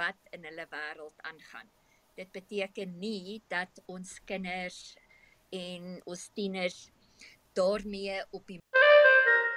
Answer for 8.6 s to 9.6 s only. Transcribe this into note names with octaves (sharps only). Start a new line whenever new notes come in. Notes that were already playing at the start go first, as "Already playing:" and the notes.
C5
D5
C5
A#4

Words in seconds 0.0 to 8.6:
wat in hulle wêreld aangaan. Dit beteken nie dat ons kinders en ons tieners daarmee op die